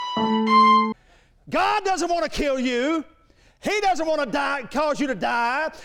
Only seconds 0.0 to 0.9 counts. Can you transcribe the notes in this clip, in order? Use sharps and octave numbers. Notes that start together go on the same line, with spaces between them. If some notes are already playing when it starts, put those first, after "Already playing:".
Already playing: B5
A3
C6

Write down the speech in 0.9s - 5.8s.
God doesn't want to kill you. He doesn't want to die, cause you to die.